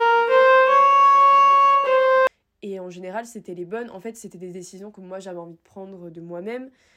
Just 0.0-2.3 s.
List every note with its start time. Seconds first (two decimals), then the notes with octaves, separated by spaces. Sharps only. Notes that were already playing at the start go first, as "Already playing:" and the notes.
Already playing: A#4
0.29 C5
0.69 C#5
1.85 C5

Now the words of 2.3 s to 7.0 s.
Et en général, c'était les bonnes. En fait, c'était des décisions que moi j'avais envie de prendre de moi-même,